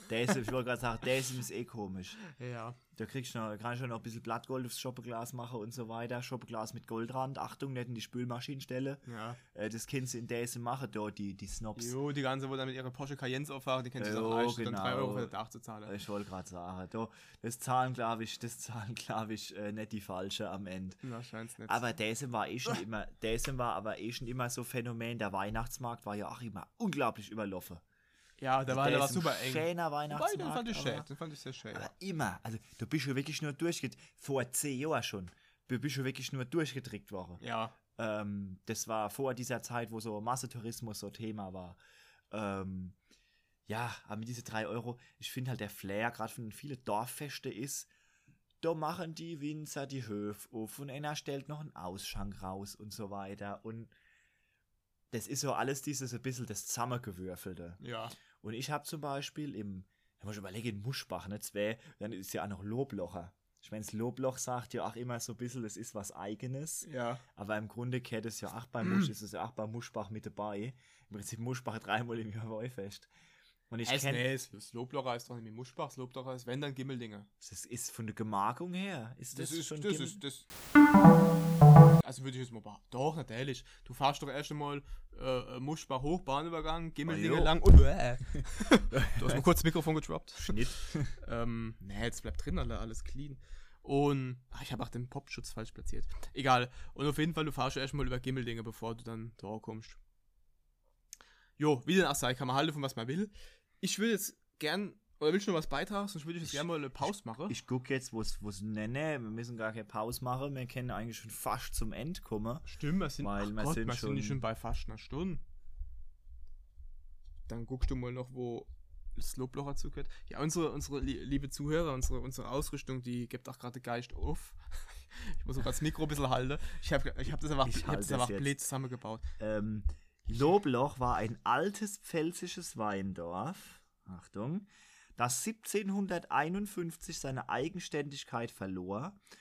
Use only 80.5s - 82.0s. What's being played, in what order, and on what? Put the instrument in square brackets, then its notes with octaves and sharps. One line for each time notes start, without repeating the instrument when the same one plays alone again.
[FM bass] D4
G3
E3
D3
E3